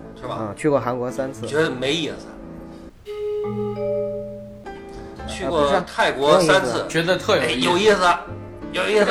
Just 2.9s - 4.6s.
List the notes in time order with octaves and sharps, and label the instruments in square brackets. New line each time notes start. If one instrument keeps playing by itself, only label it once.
[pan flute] G#4
[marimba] A#2 G#3
D5